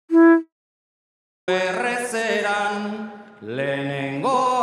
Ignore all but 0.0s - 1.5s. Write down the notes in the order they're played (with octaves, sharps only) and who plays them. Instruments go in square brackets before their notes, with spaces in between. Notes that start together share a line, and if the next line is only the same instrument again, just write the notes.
[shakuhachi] E4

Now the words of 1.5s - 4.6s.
errezeran lehenengo